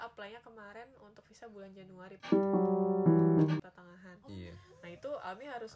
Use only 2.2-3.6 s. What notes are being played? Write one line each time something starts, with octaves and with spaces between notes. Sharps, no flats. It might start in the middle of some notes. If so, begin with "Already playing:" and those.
G3
F#3
E3
D#3